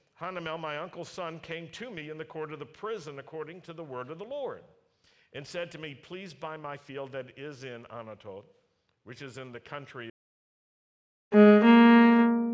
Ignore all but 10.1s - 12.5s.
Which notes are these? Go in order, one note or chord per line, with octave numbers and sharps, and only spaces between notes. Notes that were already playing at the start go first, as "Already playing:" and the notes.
G#3
A#3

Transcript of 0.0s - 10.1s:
Hanamel, my uncle's son, came to me in the court of the prison according to the word of the Lord, and said to me, Please buy my field that is in Anatot, which is in the country